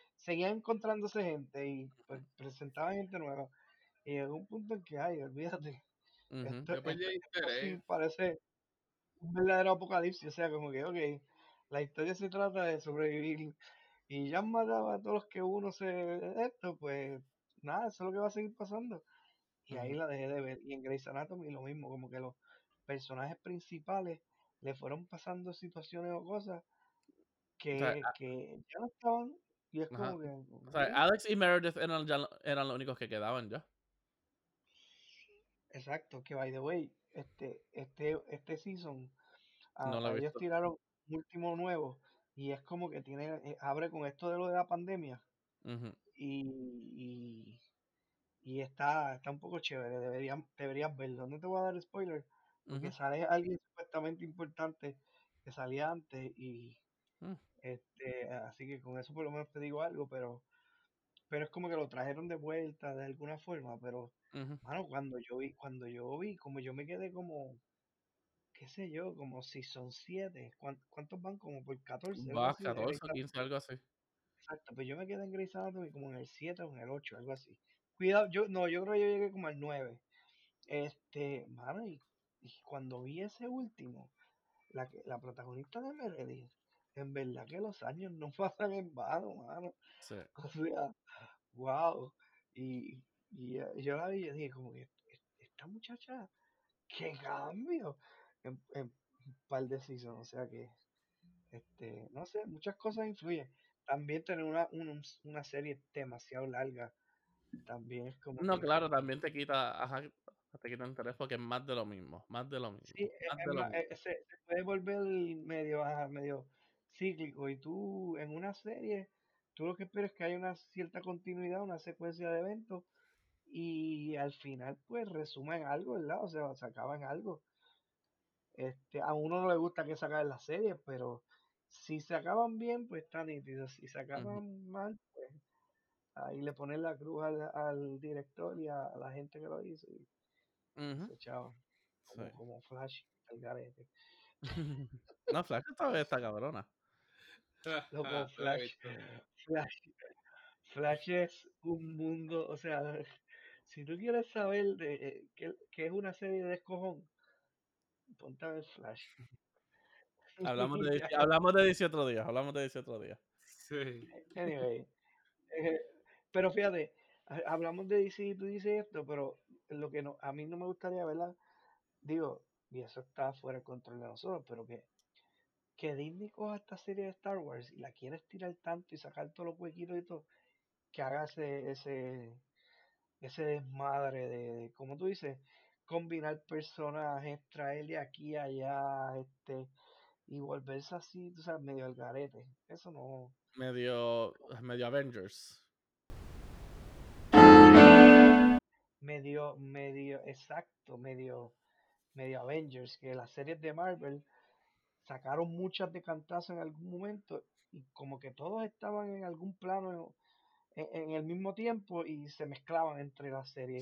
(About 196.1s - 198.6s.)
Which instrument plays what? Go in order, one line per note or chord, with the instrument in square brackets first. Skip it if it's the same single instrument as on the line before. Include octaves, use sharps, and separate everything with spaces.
[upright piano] F2 G#2 [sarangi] A4
[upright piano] A3 D4 [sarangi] B3